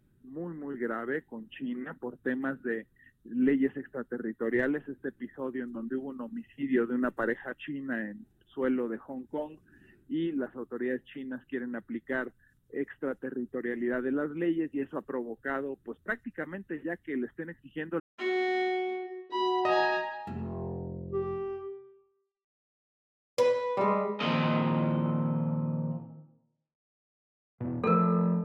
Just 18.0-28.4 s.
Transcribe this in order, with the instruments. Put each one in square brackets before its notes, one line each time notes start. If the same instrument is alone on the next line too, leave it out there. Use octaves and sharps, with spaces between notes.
[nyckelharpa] F#4
[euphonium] F#4 [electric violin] B5
[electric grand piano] D#5 [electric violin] G#5 A#5
[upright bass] F1
[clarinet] G4
[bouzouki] B4
[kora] G3 G#3
[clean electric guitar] A#2 D#3 F3 C4 D#5
[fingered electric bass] E2 B2
[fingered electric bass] F3 A3 [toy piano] A4 A#4